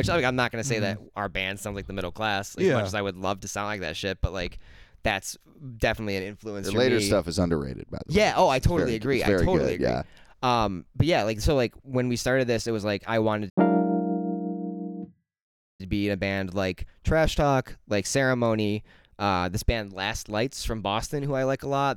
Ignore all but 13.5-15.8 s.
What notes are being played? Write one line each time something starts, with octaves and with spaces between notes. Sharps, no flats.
F#3 G#3 D4 E4 A#4 F5